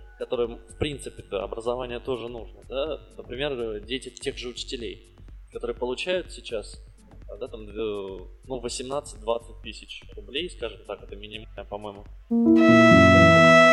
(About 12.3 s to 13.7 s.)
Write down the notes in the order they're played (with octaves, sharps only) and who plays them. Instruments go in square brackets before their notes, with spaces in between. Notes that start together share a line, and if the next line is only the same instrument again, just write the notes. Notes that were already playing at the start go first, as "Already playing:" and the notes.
Already playing: [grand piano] A#3
E4
[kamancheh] E5
[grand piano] A#2
F#2
E3
B3